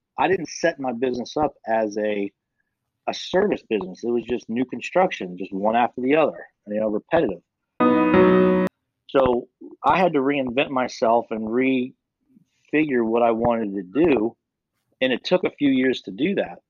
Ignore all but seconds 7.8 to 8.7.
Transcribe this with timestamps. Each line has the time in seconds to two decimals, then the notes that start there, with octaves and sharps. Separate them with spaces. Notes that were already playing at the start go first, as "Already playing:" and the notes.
Already playing: F#3 B3 D#4
8.14 F#3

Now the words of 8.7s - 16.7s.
So I had to reinvent myself and refigure what I wanted to do, and it took a few years to do that.